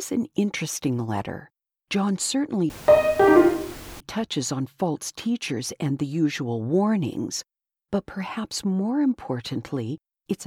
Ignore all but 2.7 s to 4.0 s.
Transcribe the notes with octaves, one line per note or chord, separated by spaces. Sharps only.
D#5
G4
D#4
F4